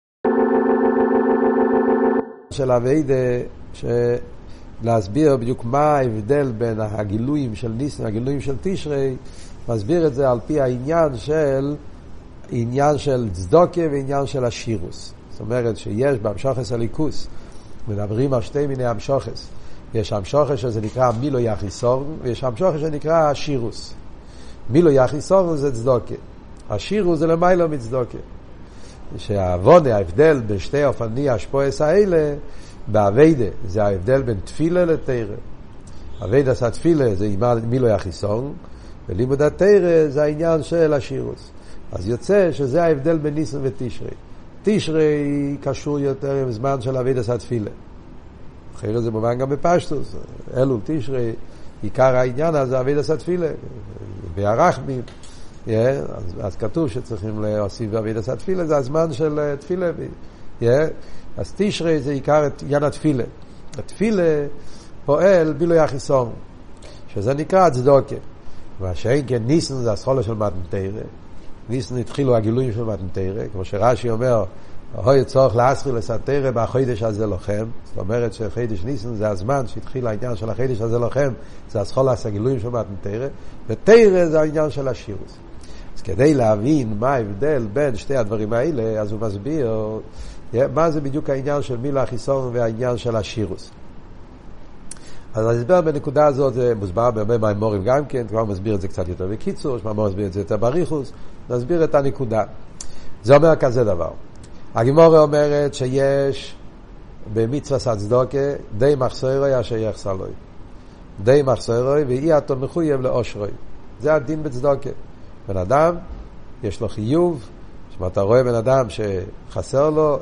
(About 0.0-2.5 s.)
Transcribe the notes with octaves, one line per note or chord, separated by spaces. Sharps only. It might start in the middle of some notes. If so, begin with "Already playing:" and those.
A#3 C4 F#4 G4 A4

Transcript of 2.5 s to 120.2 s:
של אביידה, להסביר בדיוק מה ההבדל בין הגילויים של ניסן, הגילויים של תשרי, מסביר את זה על פי העניין של עניין של צדוקה ועניין של השירוס. זאת אומרת שיש באמשוכס הליכוס, מדברים על שתי מיני אמשוכס. יש אמשוכס שזה נקרא מילו יחיסורן, ויש אמשוכס שנקרא השירוס. מילו יחיסורן זה צדוקה. השירוס זה למיילו מצדוקה. שהעוונה, ההבדל בין שתי אופני השפועס האלה, באביידה, זה ההבדל בין תפילה לתרא. אביידה עשה תפילה זה מילו יחיסורן, ולימוד התרא זה העניין של השירוס. אז יוצא שזה ההבדל בין ניסן ותשרי. תשרי קשור יותר עם זמן של אבידס התפילה. אחרי זה מובן גם בפשטוס. אלול תשרי, עיקר העניין הזה אבידס התפילה. בהרחמים. Yeah, אז, אז כתוב שצריכים להוסיף אבידס התפילה, זה הזמן של אה, תפילה. Yeah, אז תשרי זה עיקר עניין התפילה. התפילה פועל בילוי החיסון, שזה נקרא צדוקה. מה שאין כן ניסן זה הסחולה של מתנתרא. ניסן התחילו הגילויים של מתנתרא, כמו שרש"י אומר, הוי צורך לאסרי לסתרא בחודש הזה לוחם, זאת אומרת שחידש ניסן זה הזמן שהתחיל העניין של החידש הזה לוחם, זה הסחולס הגילויים של מתנתרא, ותרא זה העניין של השירוס. אז כדי להבין מה ההבדל בין שתי הדברים האלה, אז הוא מסביר מה זה בדיוק העניין של מילה החיסון והעניין של השירוס. אז ההסבר בנקודה הזאת זה מוסבר בהרבה מהמורים גם כן, כבר מסביר את זה קצת יותר בקיצור, שמאמור מסביר את זה יותר בריחוס, נסביר את הנקודה. זה אומר כזה דבר. הגימורה אומרת שיש במצווה סצדוקה די מחסורוי אשר יחסר לו. די מחסורוי ואי אתו מחויב לאושרוי. זה הדין בצדוקה. בן אדם, יש לו חיוב, זאת אתה רואה בן אדם שחסר לו,